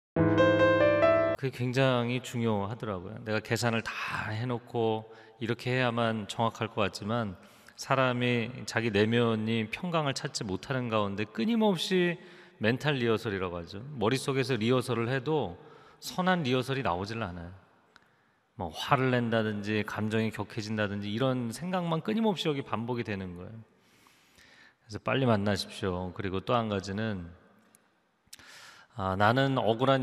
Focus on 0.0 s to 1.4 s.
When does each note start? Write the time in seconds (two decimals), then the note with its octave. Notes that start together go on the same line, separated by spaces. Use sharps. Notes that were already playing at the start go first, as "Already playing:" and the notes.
0.16 G#2 E3
0.38 C5
0.59 C5
0.80 D5
1.02 E5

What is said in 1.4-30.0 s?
그게 굉장히 중요하더라고요. 내가 계산을 다 해놓고 이렇게 해야만 정확할 것 같지만 사람이 자기 내면이 평강을 찾지 못하는 가운데 끊임없이 멘탈 리허설이라고 하죠. 머릿속에서 리허설을 해도 선한 리허설이 나오질 않아요. 뭐 화를 낸다든지 감정이 격해진다든지 이런 생각만 끊임없이 여기 반복이 되는 거예요. 그래서 빨리 만나십시오. 그리고 또한 가지는 아, 나는 억울한